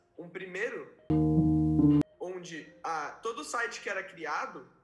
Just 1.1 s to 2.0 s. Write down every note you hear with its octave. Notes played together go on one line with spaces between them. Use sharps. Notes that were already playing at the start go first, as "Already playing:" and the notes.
Already playing: D#2
D#2
D3